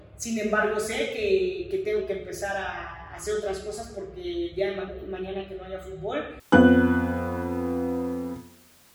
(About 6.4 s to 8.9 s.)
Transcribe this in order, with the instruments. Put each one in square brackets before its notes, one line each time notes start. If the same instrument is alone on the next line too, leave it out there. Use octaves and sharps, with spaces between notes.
[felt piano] F2 B3 F#6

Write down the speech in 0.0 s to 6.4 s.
sin embargo sé que, que tengo que empezar a, hacer otras cosas porque día de mañana que no haya fútbol